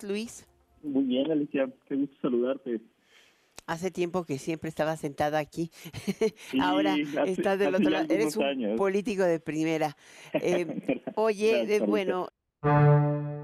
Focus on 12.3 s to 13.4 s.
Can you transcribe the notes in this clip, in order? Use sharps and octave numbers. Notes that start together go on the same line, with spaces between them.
D3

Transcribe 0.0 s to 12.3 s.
Luis? Muy bien, Alicia, qué gusto saludarte. Hace tiempo que siempre estaba sentada aquí. Ahora estás del otro lado. Eres un político de primera. Eh, oye, bueno,